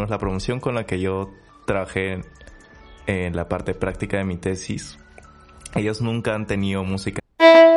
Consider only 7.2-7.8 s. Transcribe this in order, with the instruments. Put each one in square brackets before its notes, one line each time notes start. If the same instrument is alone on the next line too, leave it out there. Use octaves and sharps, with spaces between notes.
[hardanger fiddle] E4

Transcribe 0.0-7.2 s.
menos la promoción con la que yo trabajé en la parte práctica de mi tesis, ellos nunca han tenido música